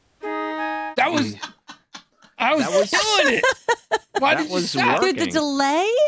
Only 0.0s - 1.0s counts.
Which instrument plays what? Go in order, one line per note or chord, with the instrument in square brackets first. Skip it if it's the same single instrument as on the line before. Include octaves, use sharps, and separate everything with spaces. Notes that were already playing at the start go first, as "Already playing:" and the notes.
[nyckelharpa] D#4 [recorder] G#4
[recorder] G#5